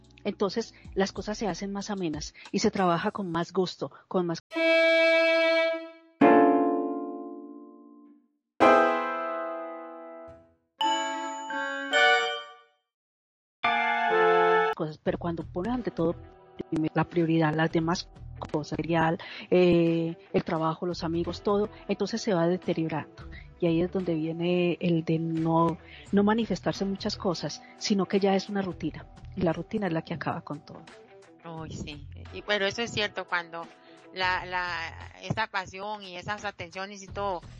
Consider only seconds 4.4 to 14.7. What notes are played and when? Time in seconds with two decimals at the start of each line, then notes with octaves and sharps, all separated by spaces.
4.55 E4
6.21 A#3 C#4 D4 F4 A4 B4
8.60 B3 E4 G#4 B4 C5 G5
10.81 C#4 E4 A5 F#7
11.50 C#4 G6
11.93 A#4 D5 F#5 D6 G7
13.64 A#3 F5 F#5 G#5 A5 D6
14.10 F3 A4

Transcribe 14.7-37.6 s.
cosas. Pero cuando pones ante todo la prioridad, las demás material, eh, el trabajo, los amigos, todo, entonces se va deteriorando. Y ahí es donde viene el de no, no manifestarse muchas cosas, sino que ya es una rutina. Y la rutina es la que acaba con todo. Uy, sí. Y, pero eso es cierto, cuando la, la, esa pasión y esas atenciones y todo,